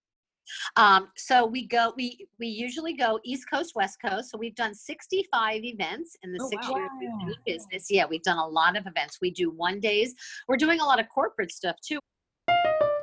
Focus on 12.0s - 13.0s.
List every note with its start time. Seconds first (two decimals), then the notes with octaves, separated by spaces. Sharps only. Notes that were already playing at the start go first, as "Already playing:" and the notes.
12.48 F5
12.65 D#5
12.81 D5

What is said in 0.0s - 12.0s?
Um, so we go, we we usually go East Coast, West Coast. So we've done 65 events in the Oh, six wow. years we've been in business. Yeah, we've done a lot of events. We do one days. We're doing a lot of corporate stuff too.